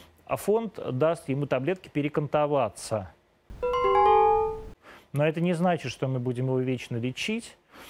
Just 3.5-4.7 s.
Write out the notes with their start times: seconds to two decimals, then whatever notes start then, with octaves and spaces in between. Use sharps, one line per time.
3.63 B4
3.73 C6
3.84 G4
3.95 G#5
4.06 A4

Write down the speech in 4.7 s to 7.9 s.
Но это не значит, что мы будем его вечно лечить.